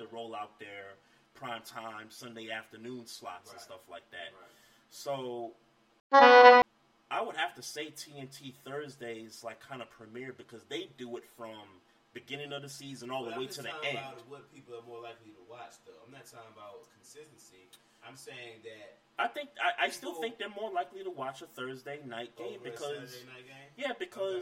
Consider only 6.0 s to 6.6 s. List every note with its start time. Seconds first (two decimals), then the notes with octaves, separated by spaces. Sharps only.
6.13 C#4
6.21 B3
6.43 B3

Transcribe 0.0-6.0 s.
roll out their prime time Sunday afternoon slots and stuff like that. Right. So